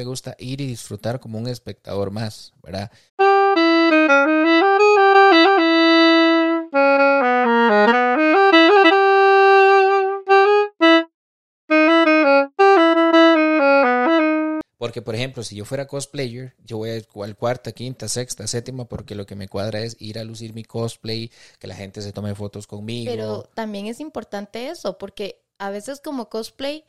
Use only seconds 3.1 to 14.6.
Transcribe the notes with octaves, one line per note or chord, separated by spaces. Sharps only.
G4
E4
D#4
C#4
D#4
E4
G4
G#4
G4
G4
E4
G4
E4
C#4
C#4
B3
A#3
G#3
A#3
B3
D#4
G4
E4
G#4
G4
E4
G4
G4
G#4
E4
D#4
E4
D#4
C#4
G4
E4
E4
E4
D#4
C#4
B3
E4
D#4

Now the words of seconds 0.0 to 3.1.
gusta ir y disfrutar como un espectador más, ¿verdad?